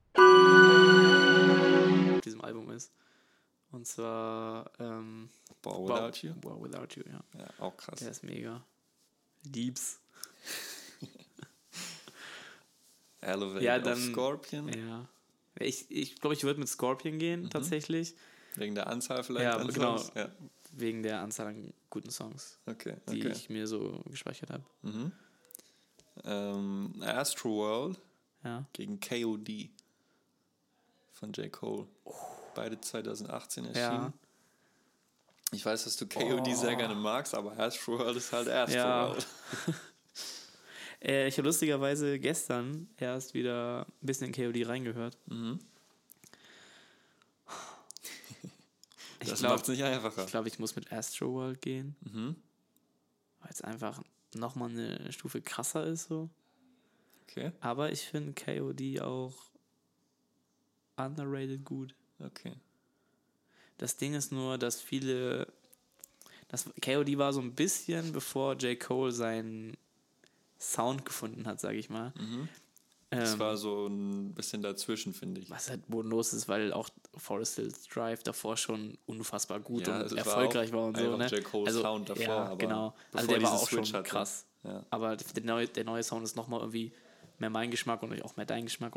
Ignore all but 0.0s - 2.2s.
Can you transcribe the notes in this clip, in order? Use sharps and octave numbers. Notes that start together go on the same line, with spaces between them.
E3 F#3 C#4 F#4 B5 D6 F#6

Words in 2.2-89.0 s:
diesem Album ist. Und zwar, ähm, Wow- Without You. Wow Without You, ja. Ja, auch krass. Der ist mega. Lieb's. Elevate Ja, dann- Scorpion. Ja. Ich glaube, ich, glaub, ich würde mit Scorpion gehen, tatsächlich. Wegen der Anzahl vielleicht Ja, an genau. Songs. Ja. Wegen der Anzahl an guten Songs, Okay, die okay. ich mir so gespeichert habe. Ähm, Astro World Ja. gegen KOD von J. Cole. Beide 2018 erschienen. Ja. Ich weiß, dass du KOD sehr gerne magst, aber Astro World ist halt Astro Ja. World. Äh, ich habe lustigerweise gestern erst wieder ein bisschen in KOD reingehört. Ich Das glaube, macht es nicht einfacher. ich, glaub, ich muss mit Astro World gehen. Mhm. Weil es einfach nochmal eine Stufe krasser ist so. Okay, Aber ich finde KOD auch underrated gut. okay. Das Ding ist nur, dass viele. Das KOD war so ein bisschen, bevor J. Cole seinen Sound gefunden hat, sage ich mal. Das Ähm, war so ein bisschen dazwischen, finde ich. was halt bodenlos ist, weil auch Forest Hills Drive davor schon unfassbar gut Ja, und war erfolgreich auch war, und so. Ne? J. Cole's Sound davor, ja, aber genau. Also der war auch schon Switch hatte. krass. Ja. Aber der neue, der neue Sound ist nochmal irgendwie mehr mein Geschmack und auch mehr dein Geschmack